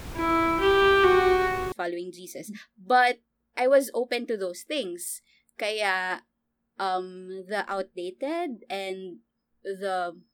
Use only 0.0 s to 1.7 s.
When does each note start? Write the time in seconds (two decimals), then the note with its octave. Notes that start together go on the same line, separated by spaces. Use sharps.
0.16 E4
0.61 G4
1.03 F#4